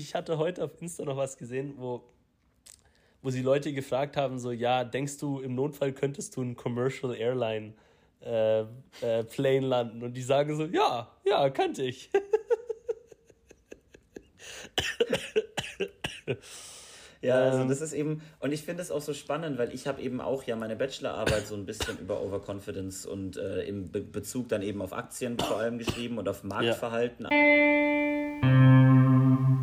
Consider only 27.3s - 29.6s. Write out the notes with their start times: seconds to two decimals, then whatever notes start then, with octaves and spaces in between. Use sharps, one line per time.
27.31 D4
28.43 C3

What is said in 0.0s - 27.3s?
Ich hatte heute auf Insta noch was gesehen, wo, wo sie Leute gefragt haben: so, ja, denkst du, im Notfall könntest du ein Commercial Airline äh, äh, Plane landen? Und die sagen so, ja, ja, könnte ich. Ja, also ähm. das ist eben, und ich finde es auch so spannend, weil ich habe eben auch ja meine Bachelorarbeit so ein bisschen über Overconfidence und äh, im Be Bezug dann eben auf Aktien vor allem geschrieben und auf Marktverhalten, ja.